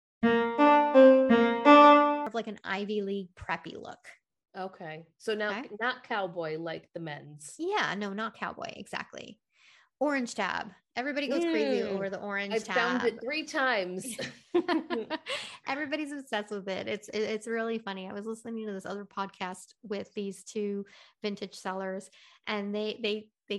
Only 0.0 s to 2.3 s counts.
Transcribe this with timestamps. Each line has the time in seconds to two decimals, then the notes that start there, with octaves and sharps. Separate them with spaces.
0.22 A#3
0.58 D4
0.93 C4
1.29 A#3
1.65 D4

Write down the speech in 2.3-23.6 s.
of like an Ivy League preppy look. Okay. So now okay. not cowboy like the men's. Yeah, no, not cowboy. Exactly. Orange tab. Everybody goes mm, crazy over the orange I've tab. found it three times. Everybody's obsessed with it. It's it's really funny. I was listening to this other podcast with these two vintage sellers, and they they they